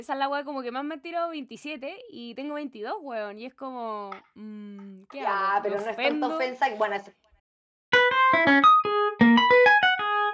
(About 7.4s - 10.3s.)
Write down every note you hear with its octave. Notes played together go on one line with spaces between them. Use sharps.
B4
C5
E4
C#4
D#6
G#4
A#3
B5
B4
G#5
F#5
G#4